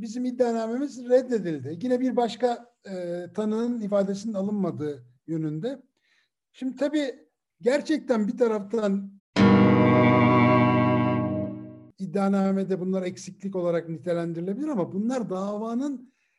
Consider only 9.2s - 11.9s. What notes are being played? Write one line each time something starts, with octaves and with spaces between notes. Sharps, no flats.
G2 B2 D#3 G#3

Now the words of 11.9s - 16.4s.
iddianamede bunlar eksiklik olarak nitelendirilebilir ama bunlar davanın